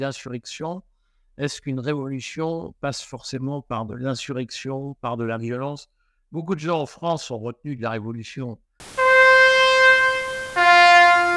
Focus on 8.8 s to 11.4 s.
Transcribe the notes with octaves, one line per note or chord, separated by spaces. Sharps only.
C5
F4